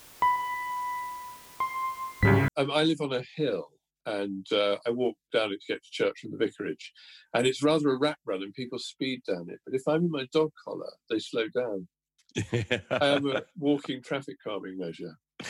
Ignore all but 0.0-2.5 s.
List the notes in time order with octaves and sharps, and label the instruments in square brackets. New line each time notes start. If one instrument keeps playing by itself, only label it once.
[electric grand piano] B5
C6
[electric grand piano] C2 C#3 B6 [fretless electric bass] G#2 F#3 G3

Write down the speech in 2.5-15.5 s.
Um, I live on a hill, and uh, I walk down it to get to church from the vicarage, and it's rather a rat run, and people speed down it. But if I'm in my dog collar, they slow down. I am a walking traffic calming measure.